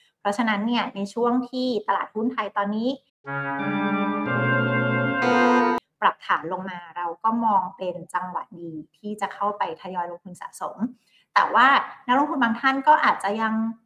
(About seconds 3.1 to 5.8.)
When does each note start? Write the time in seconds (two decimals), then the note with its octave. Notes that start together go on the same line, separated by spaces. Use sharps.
3.26 C#3 C#4
3.59 G3 G#3 D4 D6
4.26 B2 A3 C#4 C5 F5
5.22 B3 F4 A4 A#4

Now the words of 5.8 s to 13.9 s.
ปรับฐานลงมาเราก็มองเป็นจังหวะดีที่จะเข้าไปทยอยลงทุนสะสมแต่ว่านักลงทุนบางท่านก็อาจจะยัง